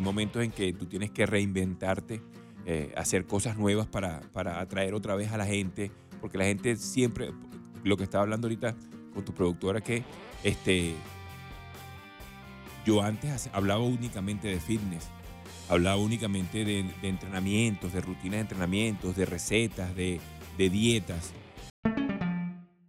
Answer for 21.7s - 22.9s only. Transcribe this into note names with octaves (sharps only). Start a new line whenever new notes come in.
A3
C#4
G3
F3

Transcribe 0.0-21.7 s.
momentos en que tú tienes que reinventarte, eh, hacer cosas nuevas para, para atraer otra vez a la gente, porque la gente siempre, lo que estaba hablando ahorita con tu productora, que este, yo antes hablaba únicamente de fitness, hablaba únicamente de, de entrenamientos, de rutinas de entrenamientos, de recetas, de, de dietas,